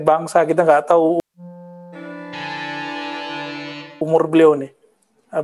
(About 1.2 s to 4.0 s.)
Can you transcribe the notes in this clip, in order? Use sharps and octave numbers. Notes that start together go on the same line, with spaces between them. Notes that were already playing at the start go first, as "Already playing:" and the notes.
F3
E3 D4
D3 G#5 A5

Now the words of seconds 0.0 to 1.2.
bangsa kita nggak tahu